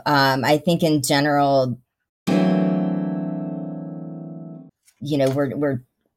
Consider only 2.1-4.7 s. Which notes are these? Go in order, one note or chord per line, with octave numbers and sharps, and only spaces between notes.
D3 E3 F#3 A3 A#3 C4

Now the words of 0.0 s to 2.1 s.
Um, I think in general,